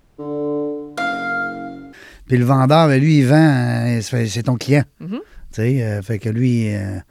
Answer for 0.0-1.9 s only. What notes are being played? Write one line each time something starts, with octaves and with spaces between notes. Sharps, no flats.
D3
F#1 F5